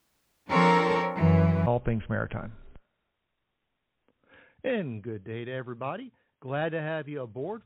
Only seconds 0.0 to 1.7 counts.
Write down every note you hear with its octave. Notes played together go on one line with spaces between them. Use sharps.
F3 C4 D4 A4 A#4 C#5
F#2 E3